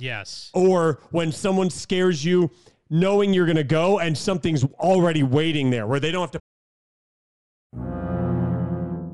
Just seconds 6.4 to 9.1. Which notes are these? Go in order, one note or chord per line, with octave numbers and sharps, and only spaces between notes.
B1 F2 E3 F3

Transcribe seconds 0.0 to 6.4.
Yes. Or when someone scares you knowing you're going to go and something's already waiting there where they don't have to